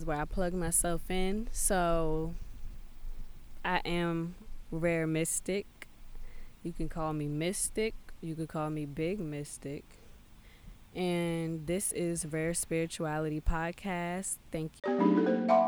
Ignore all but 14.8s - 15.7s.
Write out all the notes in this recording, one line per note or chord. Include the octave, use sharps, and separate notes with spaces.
B3 G4 D5
F#3 A3 C4 D4 D#4 G#4
D#4 E4 A4
A#3 C5
E5 F#5 G#5 B5 C6 D6